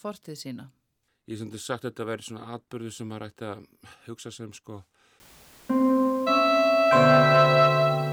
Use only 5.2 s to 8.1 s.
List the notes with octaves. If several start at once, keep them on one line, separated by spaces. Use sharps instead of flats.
C4
C#4 E5
B2 D3 C5 G5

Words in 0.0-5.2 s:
fortið sína. Ég sem þú sagt að þetta væri svona atbyrðu sem maður ætti að hugsa sem sko